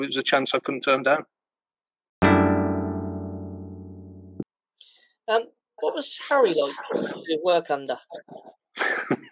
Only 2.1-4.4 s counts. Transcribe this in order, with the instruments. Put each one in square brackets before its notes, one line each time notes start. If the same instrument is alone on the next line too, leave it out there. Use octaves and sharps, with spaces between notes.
[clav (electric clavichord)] F#2 G3 A3 D4 E4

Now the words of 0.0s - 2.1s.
it was a chance I couldn't turn down.